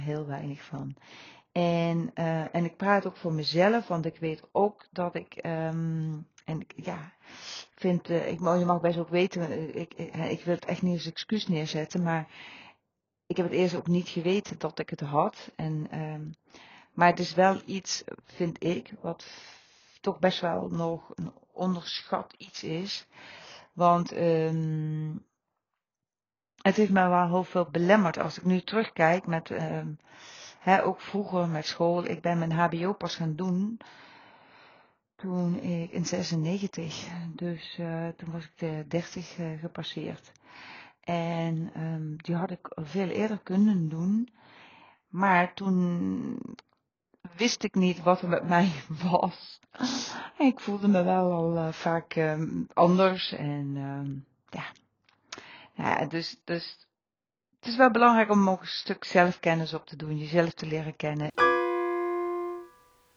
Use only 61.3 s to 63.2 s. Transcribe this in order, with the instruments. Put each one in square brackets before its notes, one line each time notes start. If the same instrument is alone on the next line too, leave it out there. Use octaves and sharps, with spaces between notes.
[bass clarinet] F4 [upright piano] B4 D6 G#6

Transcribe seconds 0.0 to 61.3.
heel weinig van. En, uh, en ik praat ook voor mezelf, want ik weet ook dat ik, um, en ja, vind, uh, ik, je mag best ook weten, eh, ik, ik, ik wil het echt niet als excuus neerzetten, maar ik heb het eerst ook niet geweten dat ik het had. En, um, maar het is wel iets, vind ik, wat toch best wel nog een onderschat iets is. Want um, het heeft mij wel heel veel belemmerd. Als ik nu terugkijk met, um, ook vroeger met school, ik ben mijn HBO pas gaan doen toen ik in 96, dus uh, toen was ik de 30 uh, gepasseerd. En um, die had ik veel eerder kunnen doen, maar toen wist ik niet wat er met mij was. ik voelde me wel al uh, vaak um, anders en um, ja. ja, dus, dus het is wel belangrijk om ook een stuk zelfkennis op te doen. Jezelf te leren kennen